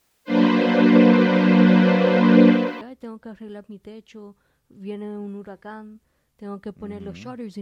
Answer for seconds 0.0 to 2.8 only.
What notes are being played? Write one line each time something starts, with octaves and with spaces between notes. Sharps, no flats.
F#3 A#3 D4 B4 C5